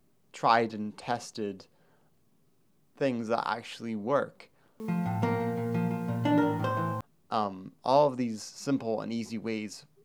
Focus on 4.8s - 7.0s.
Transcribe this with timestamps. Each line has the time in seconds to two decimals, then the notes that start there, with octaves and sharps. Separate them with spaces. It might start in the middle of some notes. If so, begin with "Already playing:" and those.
Already playing: A3
4.88 F3
5.06 A2
5.22 F3 A#3
5.40 A#2
5.57 A#2
5.74 F3
5.91 F3
6.08 A#2
6.25 E3 D4
6.38 A2 A#4
6.59 A2 C5
6.77 E3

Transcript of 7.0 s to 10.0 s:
Um, all of these simple and easy ways